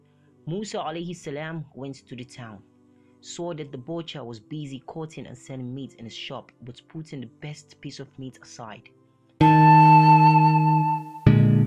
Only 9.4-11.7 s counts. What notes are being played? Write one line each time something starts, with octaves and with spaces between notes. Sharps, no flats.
D#3 A5
A#2 D3 G#3